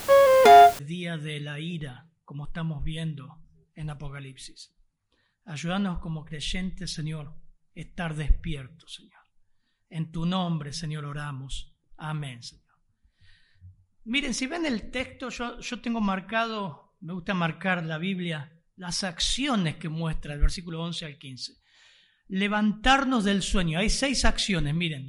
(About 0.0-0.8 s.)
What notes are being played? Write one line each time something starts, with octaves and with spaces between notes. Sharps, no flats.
C#5
C5
G#4 F5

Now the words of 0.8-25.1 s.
día de la ira, como estamos viendo en Apocalipsis. Ayúdanos como creyentes, Señor, estar despiertos, Señor. En tu nombre, Señor, oramos. Amén, Señor. Miren, si ven el texto, yo, yo tengo marcado, me gusta marcar la Biblia, las acciones que muestra el versículo 11 al 15. Levantarnos del sueño. Hay seis acciones, miren,